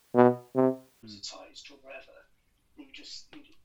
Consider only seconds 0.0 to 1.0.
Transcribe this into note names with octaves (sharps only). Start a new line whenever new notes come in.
B2
C3